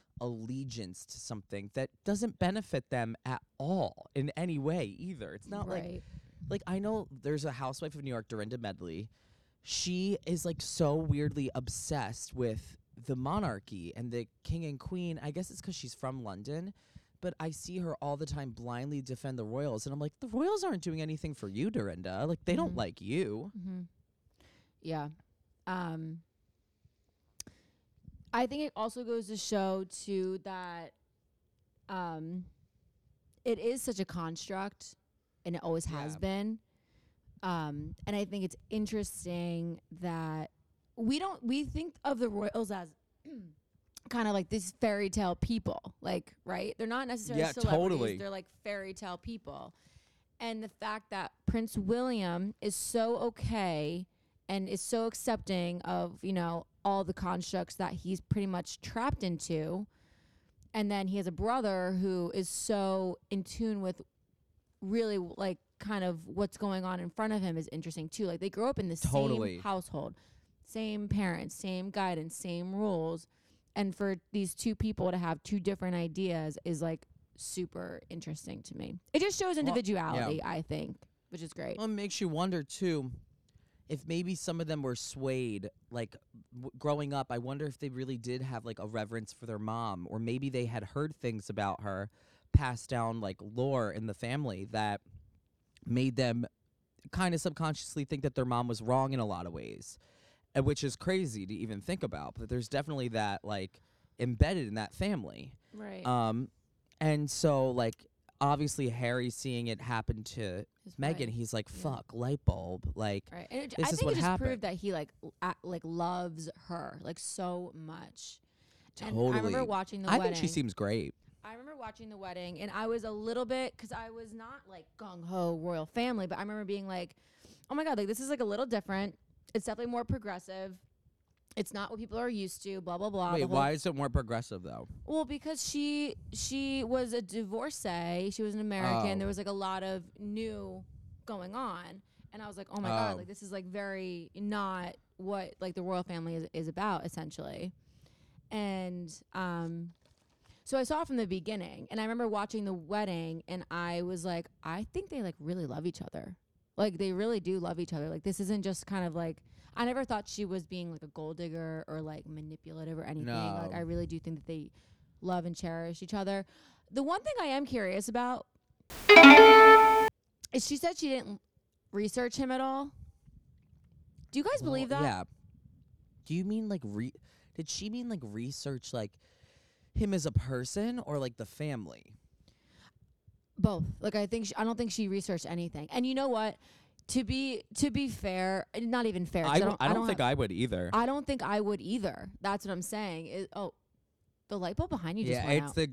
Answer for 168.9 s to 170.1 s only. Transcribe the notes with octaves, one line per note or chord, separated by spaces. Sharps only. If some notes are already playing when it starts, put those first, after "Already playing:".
G#4
E4
C#4
D4
A4